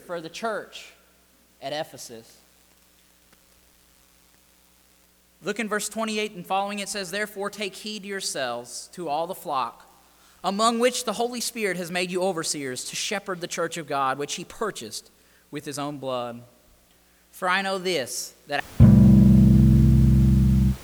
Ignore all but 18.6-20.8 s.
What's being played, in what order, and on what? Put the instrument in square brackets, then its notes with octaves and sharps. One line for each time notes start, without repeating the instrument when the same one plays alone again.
[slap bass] C2 A2 E3 G3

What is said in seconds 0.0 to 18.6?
for the church at Ephesus. Look in verse 28 and following, it says, Therefore take heed yourselves, to all the flock, among which the Holy Spirit has made you overseers, to shepherd the church of God, which he purchased with his own blood. For I know this, that